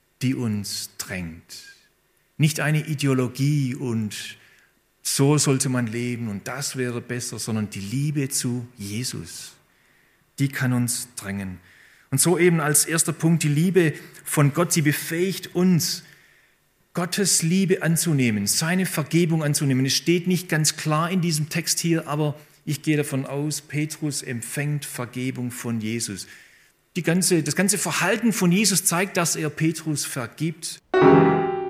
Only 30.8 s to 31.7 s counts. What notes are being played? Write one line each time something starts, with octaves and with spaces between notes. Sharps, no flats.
F#4
F#2 C#3 E3 G#3 G4